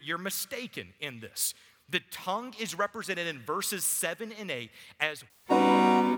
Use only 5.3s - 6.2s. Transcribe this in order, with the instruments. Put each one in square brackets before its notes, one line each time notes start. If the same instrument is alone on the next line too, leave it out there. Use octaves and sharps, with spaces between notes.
[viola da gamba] G3 B3 [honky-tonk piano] C#4 D#4 B4 [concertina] F#4 A#5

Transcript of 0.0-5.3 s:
you're mistaken in this. The tongue is represented in verses 7 and 8 as